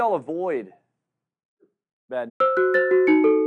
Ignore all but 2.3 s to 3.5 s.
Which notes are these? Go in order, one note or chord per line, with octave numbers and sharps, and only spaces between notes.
C5 E6
F#4 F#6
C5 A6
F#4
D#4 C#7
A4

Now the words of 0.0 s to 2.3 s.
of y'all avoid bad